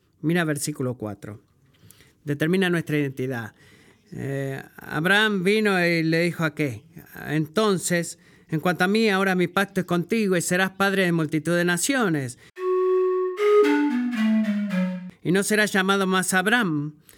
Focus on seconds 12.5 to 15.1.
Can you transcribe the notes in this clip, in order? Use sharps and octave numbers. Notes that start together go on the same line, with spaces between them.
F#4
G#4
D4
B3
B3
A3
G#3
F#3